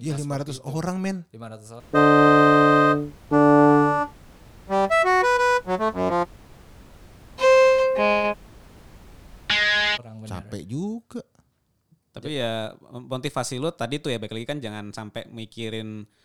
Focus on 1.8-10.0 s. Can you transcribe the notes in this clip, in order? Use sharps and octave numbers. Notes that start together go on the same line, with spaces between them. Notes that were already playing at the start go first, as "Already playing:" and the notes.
D3 C5 D#5
D3 D4
G3
E5
F#4
B4
B4
F#3
A3
F#2
F3
C5
G#3
G#3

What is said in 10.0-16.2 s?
orang bener. Capek juga. Tapi ya motivasi lu tadi tuh ya balik lagi kan jangan sampai mikirin